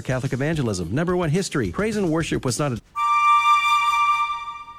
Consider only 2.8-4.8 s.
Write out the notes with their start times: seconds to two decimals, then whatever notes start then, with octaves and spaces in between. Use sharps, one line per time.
2.95 A#5 D6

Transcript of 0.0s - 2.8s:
Catholic evangelism. Number one, history. Praise and worship was not a